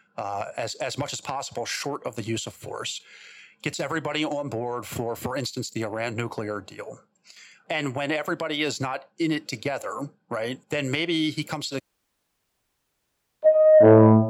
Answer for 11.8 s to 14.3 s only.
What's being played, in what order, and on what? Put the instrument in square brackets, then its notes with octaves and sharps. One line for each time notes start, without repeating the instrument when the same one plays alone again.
[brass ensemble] D#5
A2